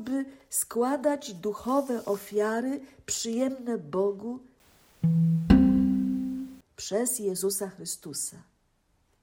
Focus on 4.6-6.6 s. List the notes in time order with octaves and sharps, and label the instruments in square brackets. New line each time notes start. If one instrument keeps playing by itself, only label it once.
[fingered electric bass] E3
[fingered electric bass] G3 [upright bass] C4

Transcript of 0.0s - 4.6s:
by składać duchowe ofiary przyjemne Bogu